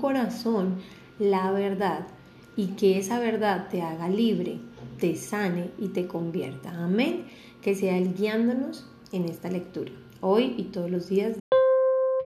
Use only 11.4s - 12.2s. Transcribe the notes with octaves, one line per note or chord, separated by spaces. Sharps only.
C5